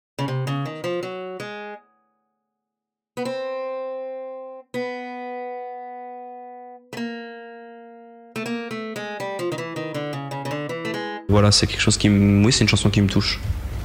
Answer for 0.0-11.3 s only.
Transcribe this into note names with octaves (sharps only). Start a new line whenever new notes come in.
C#3
C3
C#3
D#3
F3
F#3
G#3
B3
C4
B3
A3
A#3
A3
A#3
A3
G#3
G3
F3
D#3
E3
D#3
D3
C#3
C#3
C#3
D3
E3
A3
G#3